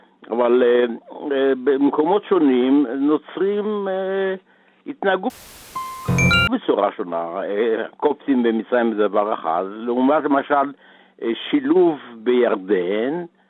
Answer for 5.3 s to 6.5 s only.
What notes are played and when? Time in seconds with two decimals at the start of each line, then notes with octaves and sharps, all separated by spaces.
5.75 C6
6.05 F1 D#6
6.18 B1 F2 D7
6.31 F6 F7